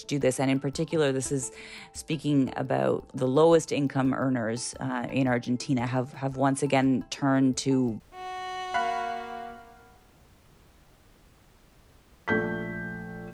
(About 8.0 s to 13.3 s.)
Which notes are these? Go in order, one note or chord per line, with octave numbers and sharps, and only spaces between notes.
F#4
A#3 F5 B5 F#6
A#1 A3 G6 B6